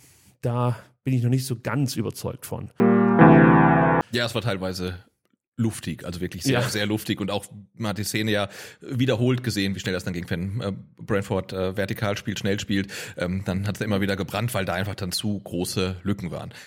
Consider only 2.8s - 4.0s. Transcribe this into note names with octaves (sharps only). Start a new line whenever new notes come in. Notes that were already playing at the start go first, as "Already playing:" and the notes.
Already playing: A#2 G3 A#3
D2 C3 E3